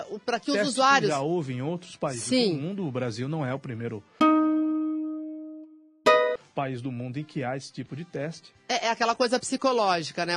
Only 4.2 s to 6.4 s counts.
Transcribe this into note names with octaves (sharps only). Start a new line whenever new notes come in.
D#4
B4 D#5